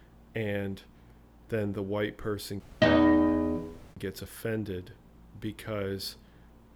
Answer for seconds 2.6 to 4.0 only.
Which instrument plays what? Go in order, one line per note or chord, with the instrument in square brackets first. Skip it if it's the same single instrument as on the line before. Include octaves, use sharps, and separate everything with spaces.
[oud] E2 D#4